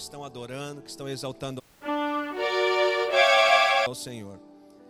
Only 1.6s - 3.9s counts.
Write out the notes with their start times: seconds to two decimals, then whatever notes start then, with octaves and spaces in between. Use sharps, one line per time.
1.84 D4
2.36 F#4 A#4 D5
3.11 C#5 E5 F5 G5 D6 G#6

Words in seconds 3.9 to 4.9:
ao Senhor.